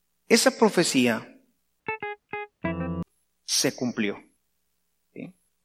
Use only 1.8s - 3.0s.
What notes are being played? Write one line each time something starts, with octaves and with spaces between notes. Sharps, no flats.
A4
G#4
G#4
F2 E3 E4
C4